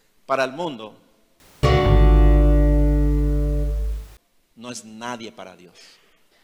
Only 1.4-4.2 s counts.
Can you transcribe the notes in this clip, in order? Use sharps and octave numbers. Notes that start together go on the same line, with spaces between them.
C#2 D3 F4 F#4
G#1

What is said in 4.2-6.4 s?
no es nadie para Dios.